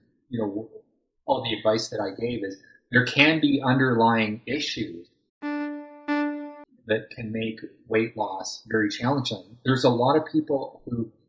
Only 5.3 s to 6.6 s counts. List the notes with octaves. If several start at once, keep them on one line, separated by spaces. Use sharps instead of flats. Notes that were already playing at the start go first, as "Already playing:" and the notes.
D4
D4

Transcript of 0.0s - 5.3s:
you know, all the advice that I gave is there can be underlying issues